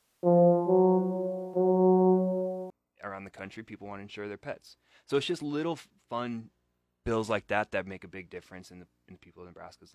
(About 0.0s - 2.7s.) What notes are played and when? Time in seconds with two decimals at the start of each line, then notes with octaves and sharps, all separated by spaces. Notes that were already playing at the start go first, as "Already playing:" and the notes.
0.24 F3
0.67 F#3
1.55 F#3